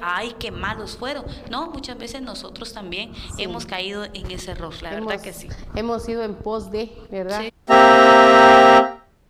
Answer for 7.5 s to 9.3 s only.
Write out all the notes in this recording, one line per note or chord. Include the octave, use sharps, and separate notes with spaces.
A#3 C4 G4 E5 A#5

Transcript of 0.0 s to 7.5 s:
ay, qué malos fueron. No, muchas veces nosotros también hemos caído en ese error, la verdad que sí. Hemos ido en pos de, ¿verdad?